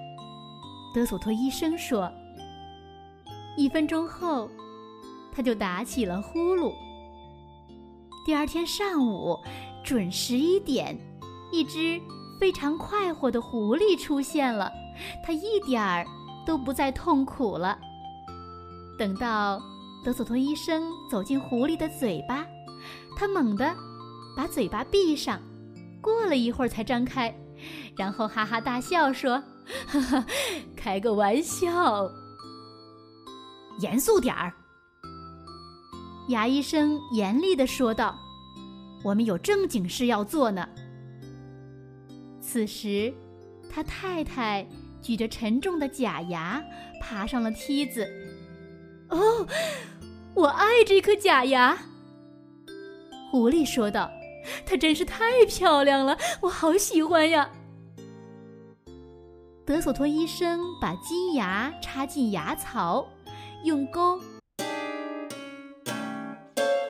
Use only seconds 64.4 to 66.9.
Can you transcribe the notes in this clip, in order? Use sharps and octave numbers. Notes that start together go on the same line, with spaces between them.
D4 D#4 G4 G#4
C#4
D#3 G3 A3 C#4
A4 C5 C#5 F5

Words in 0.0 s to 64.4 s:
德索托医生说。一分钟后，他就打起了呼噜。第二天上午，准十一点，一只。非常快活的狐狸出现了，它一点儿都不再痛苦了。等到德索托医生走进狐狸的嘴巴，他猛地把嘴巴闭上，过了一会儿才张开，然后哈哈大笑说：“哈哈，开个玩笑。”严肃点儿，牙医生严厉地说道：“我们有正经事要做呢。”此时，他太太举着沉重的假牙爬上了梯子。哦，我爱这颗假牙，狐狸说道：“它真是太漂亮了，我好喜欢呀。”德索托医生把金牙插进牙槽。用钩